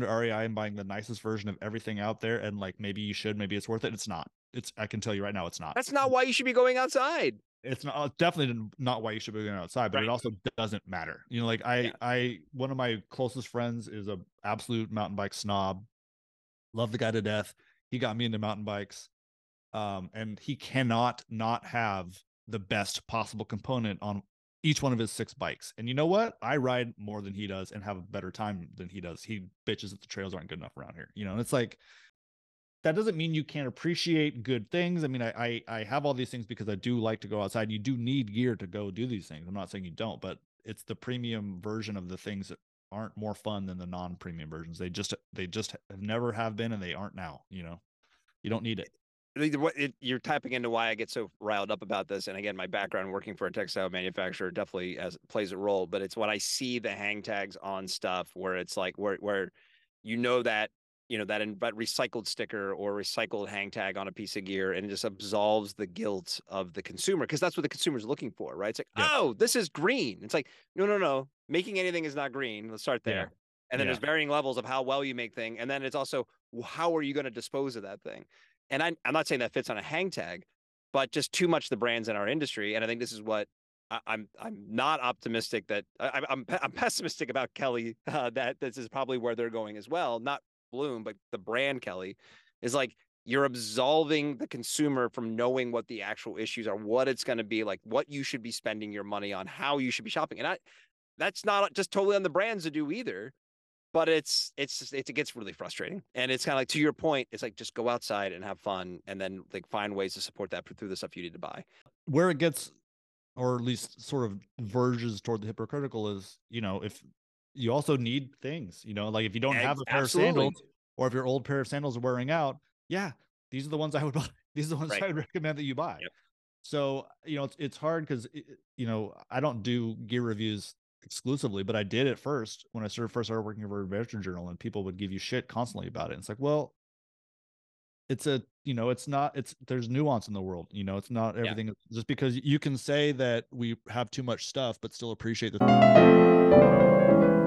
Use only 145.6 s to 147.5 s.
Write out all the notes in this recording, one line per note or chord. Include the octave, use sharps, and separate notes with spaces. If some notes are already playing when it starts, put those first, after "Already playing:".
Already playing: B2 G#3 C#4 F#5
F5
E5
F3 A3 C4 D#5
C#3 E3 G3 B3 D5
C5
C#5
C5
C#5
C#5
E3 G#3 C#4 E4
B4